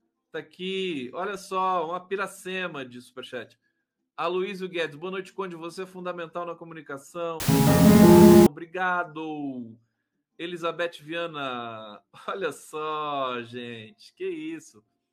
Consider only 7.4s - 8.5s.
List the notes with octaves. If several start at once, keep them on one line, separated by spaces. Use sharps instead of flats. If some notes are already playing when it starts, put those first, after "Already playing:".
C#3
F2
G#3
F3
G#3